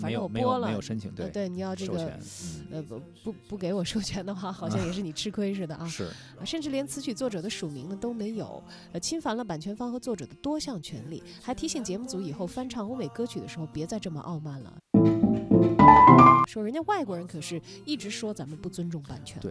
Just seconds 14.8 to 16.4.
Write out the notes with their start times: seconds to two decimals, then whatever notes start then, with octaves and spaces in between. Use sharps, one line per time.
14.94 A2 E3
15.23 A1
15.51 A2 F3
15.79 D2 B5
15.88 A5
15.96 B5
16.07 C3 E3 B3 E4 C6
16.18 D6
16.26 C6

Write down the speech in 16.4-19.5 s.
说人家外国人可是一直说咱们不尊重版权的。